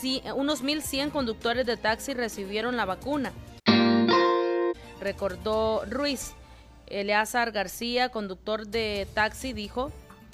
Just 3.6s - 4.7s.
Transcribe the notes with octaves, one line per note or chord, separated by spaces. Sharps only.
G#2 G3 A#3 F4
F4 A#4 C5